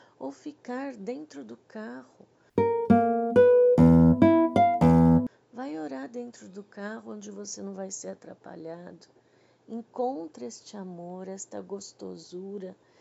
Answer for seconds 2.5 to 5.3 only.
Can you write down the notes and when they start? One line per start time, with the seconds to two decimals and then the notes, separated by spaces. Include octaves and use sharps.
2.58 A#4
2.90 A#3
3.36 B4
3.78 E2
4.22 E4
4.56 F5
4.81 E2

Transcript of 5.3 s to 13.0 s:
Vai orar dentro do carro onde você não vai ser atrapalhado. Encontre este amor, esta gostosura